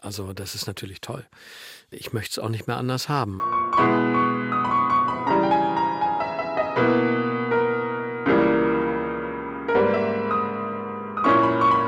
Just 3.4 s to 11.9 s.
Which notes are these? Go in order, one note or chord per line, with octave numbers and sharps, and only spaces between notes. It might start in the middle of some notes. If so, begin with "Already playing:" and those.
Already playing: A#2 C#6
C#6
C#6
B2 G#3 B3 E4 B5
C#6
D#6
B5
C#6
C#6
B5
C#3 E3 G3 A#5
G5
G#5
A#5
G#5
E5
E5
D#5
B2 A#3 E4 B4
A#4
C#2 C#3 E3 G3 A#3
A#4
G#2 G3 A#3 B4
E5
D#6
D#6
A#2 A#3 C#4 E4 C#6
B5
C#6
B5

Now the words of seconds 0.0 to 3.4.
Also das ist natürlich toll. Ich möchte es auch nicht mehr anders haben.